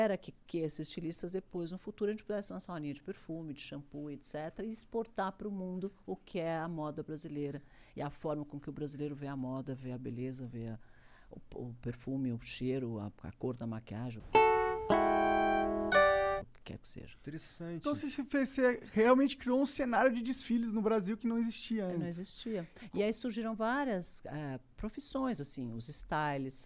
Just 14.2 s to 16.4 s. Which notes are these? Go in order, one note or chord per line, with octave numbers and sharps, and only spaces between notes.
F#4 A4
G#3 E4 F#4 G5
G4 D5 F#5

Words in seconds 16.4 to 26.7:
o que quer que seja. Interessante. Então você, fez- você realmente criou um cenário de desfiles no Brasil que não existia antes. Não existia. E aí surgiram várias eh, profissões, assim, os stylists,